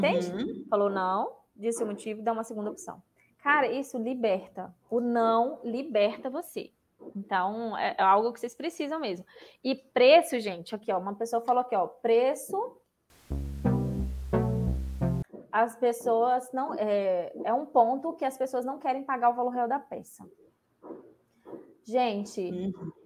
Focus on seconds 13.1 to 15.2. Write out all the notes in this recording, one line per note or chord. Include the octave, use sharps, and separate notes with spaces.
C#2
C3 D#3 G3 B3
C2
B2 F#3 A3
C2
C3 F3